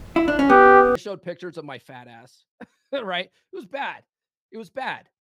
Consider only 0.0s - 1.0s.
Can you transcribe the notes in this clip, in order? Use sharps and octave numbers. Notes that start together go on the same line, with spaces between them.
E4
D4
C#4
B3 G4